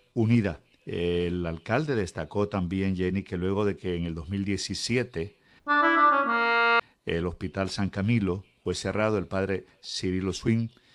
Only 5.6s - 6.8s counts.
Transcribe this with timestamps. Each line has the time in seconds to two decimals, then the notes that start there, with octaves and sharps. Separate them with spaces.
5.68 D4
5.82 E4
5.97 D4
6.11 C#4
6.26 A#3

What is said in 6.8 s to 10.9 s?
el Hospital San Camilo fue cerrado, el padre Cirilo Swing